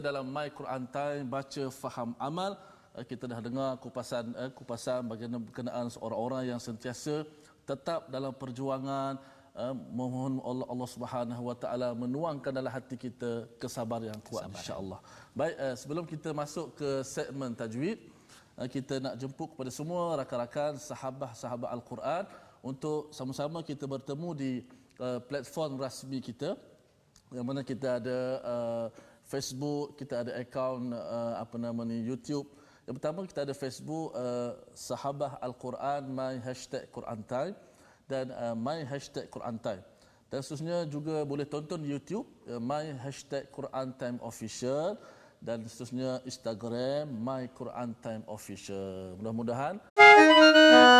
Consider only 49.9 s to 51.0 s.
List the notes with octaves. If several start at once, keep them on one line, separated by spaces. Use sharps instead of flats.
G#4 F5
D#4 D#5
B5
D#4
F6
D#4 F#6
B3